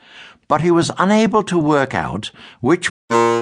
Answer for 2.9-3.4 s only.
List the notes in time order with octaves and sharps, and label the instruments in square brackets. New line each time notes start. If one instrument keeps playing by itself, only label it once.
[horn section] A#2